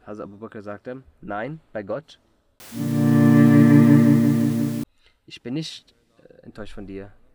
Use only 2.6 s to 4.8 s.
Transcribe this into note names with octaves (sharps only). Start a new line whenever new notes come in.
A#2 D3